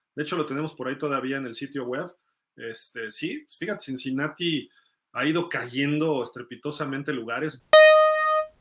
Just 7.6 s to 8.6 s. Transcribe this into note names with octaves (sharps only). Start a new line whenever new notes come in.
D#5